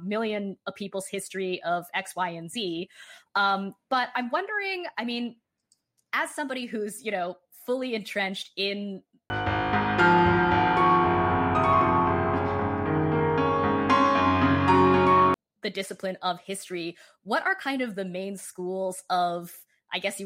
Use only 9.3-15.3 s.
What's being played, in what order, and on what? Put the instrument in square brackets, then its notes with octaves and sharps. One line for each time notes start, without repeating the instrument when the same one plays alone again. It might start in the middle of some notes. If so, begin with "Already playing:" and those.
Already playing: [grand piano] G#1 F#6
G#1
G#2
F3 F6
G#1
G#1
F3 C#6
F#1
F2
C3 D#6
C#6
C6
F3 C#6
F#1
C#4
G#2
D#3
A#3
C#4
G#2
C#4 C6
F#2
C#3
F#3 A#5
C#4
C#6